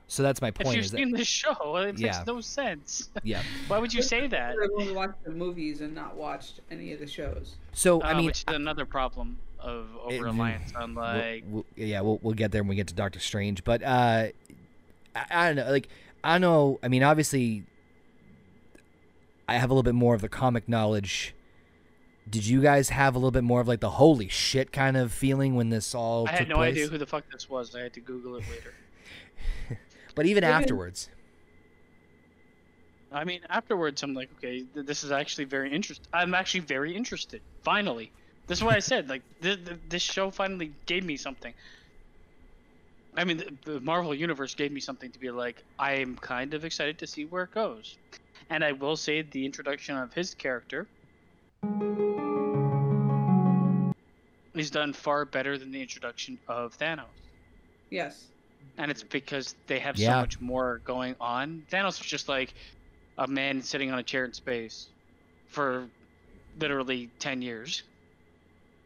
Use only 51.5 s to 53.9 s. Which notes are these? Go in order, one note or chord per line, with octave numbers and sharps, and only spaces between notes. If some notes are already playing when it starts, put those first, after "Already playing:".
G#3
G#4
G#4
D4
C#4
C#3
C#3
G#3
C#4
F#3
C#4
C#4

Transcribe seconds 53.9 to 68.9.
is done far better than the introduction of Thanos. Yes. And it's because they have so much more going on. Thanos was just like a man sitting on a chair in space for literally 10 years.